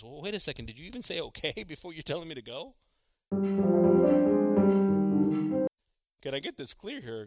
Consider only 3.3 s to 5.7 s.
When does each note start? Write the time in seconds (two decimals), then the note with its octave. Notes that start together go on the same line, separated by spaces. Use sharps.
3.32 G3
3.58 G3
3.63 F3
3.73 F3
3.84 G3
3.94 C4
4.03 D4
4.10 C4
4.26 G#3
4.56 G3
4.88 D#3
5.11 D3
5.19 D#3
5.51 C4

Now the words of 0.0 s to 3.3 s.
Well, wait a second. Did you even say okay before you're telling me to go?